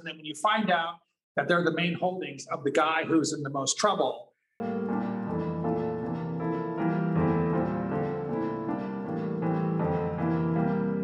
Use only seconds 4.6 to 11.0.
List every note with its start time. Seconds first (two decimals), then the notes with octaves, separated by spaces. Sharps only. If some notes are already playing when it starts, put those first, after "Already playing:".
Already playing: A2 G3 A#3
4.89 A#2 G3 D4
5.26 F2 E3 A3 E4
5.64 A#2 A3 D4 F4 A4
6.02 C3 E3 A#3
6.39 F3 A#3 E4 A4
6.78 E3 G3 A#3 F4 A#4
7.16 E2 D3 A3 C4 E4
7.53 A#2 G3 C4 F4
7.91 D3 F3 C4
8.29 A#2 A3 E4
8.67 C3 G3 A#3 D4
9.05 A2 E3 G3 A#3
9.42 A2 E3 G3 C4
9.80 F2 D3 A3 C4
10.18 C3 E3 A#3 E4
10.55 C3 G3 A#3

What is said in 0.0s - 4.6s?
And then when you find out that they're the main holdings of the guy who's in the most trouble,